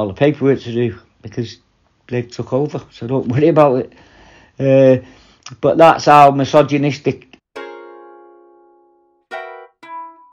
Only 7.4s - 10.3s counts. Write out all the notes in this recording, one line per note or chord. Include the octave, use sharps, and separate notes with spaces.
C#4 F4 G#4 A#4 C5 C#5
F#4 A#4 B4 E5 F#5 G5
E4